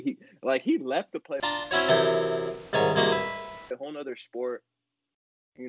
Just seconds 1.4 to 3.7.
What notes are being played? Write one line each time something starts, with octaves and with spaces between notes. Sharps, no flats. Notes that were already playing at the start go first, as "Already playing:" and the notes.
D4 F4 A#5
C4 C#4 E4 F#4 C#5
F#2 C3 E3 F#5 G5
C2 G#2 D#3 C#5 G#5
C2 G#3 A#3 F#4 G4 F#5
B4 E5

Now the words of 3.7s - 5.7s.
a whole nother sport. You